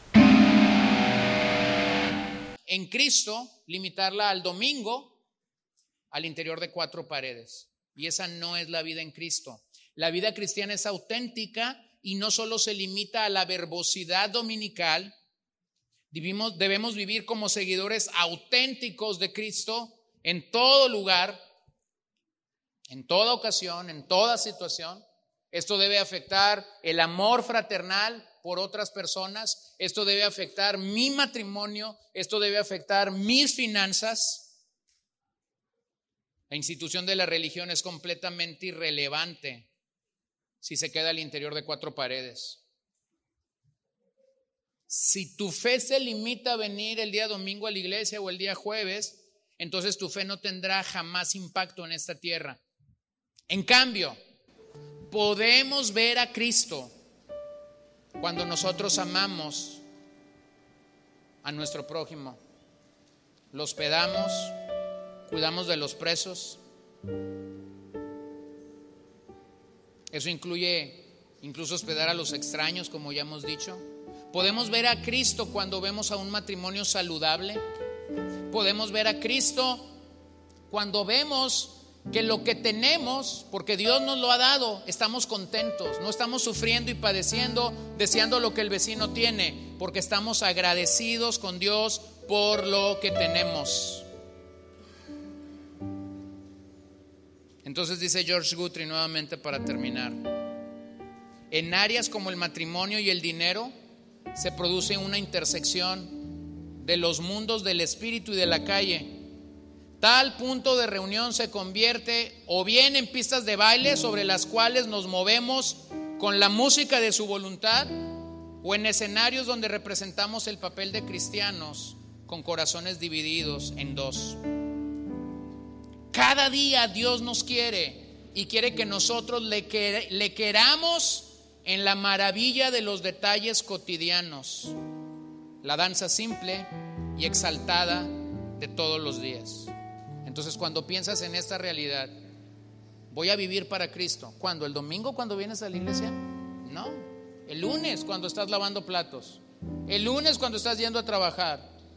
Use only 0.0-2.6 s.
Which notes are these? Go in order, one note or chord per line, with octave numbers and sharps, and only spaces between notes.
G2 B2 G#3 A3 C4 D4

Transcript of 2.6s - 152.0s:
en Cristo, limitarla al domingo, al interior de cuatro paredes. Y esa no es la vida en Cristo. La vida cristiana es auténtica y no solo se limita a la verbosidad dominical, debemos, vivir como seguidores auténticos de Cristo en todo lugar, en toda ocasión, en toda situación. Esto debe afectar el amor fraternal por otras personas, esto debe afectar mi matrimonio, esto debe afectar mis finanzas. La institución de la religión es completamente irrelevante si se queda al interior de cuatro paredes. Si tu fe se limita a venir el día domingo a la iglesia o el día jueves, entonces tu fe no tendrá jamás impacto en esta tierra. En cambio, podemos ver a Cristo cuando nosotros amamos a nuestro prójimo. Los hospedamos, cuidamos de los presos, eso incluye incluso hospedar a los extraños, como ya hemos dicho. Podemos ver a Cristo cuando vemos a un matrimonio saludable. Podemos ver a Cristo cuando vemos que lo que tenemos, porque Dios nos lo ha dado, estamos contentos, no estamos sufriendo y padeciendo, deseando lo que el vecino tiene, porque estamos agradecidos con Dios por lo que tenemos. Entonces dice George Guthrie nuevamente para terminar, en áreas como el matrimonio y el dinero se produce una intersección de los mundos del espíritu y de la calle. Tal punto de reunión se convierte o bien en pistas de baile sobre las cuales nos movemos con la música de su voluntad, o en escenarios donde representamos el papel de cristianos con corazones divididos en dos. Cada día Dios nos quiere y quiere que nosotros le, queramos en la maravilla de los detalles cotidianos, la danza simple y exaltada de todos los días. Entonces cuando piensas en esta realidad, voy a vivir para Cristo. ¿Cuándo? ¿El domingo cuando vienes a la iglesia? No. El lunes cuando estás lavando platos. El lunes cuando estás yendo a trabajar.